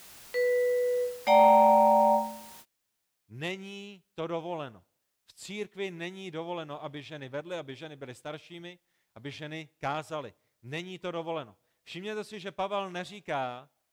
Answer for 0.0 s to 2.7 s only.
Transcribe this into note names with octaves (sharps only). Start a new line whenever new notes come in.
B4
A3 D5 F#5 G5 A#5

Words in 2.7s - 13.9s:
Není to dovoleno. V církvi není dovoleno, aby ženy vedly, aby ženy byly staršími, aby ženy kázaly. Není to dovoleno. Všimněte si, že Pavel neříká,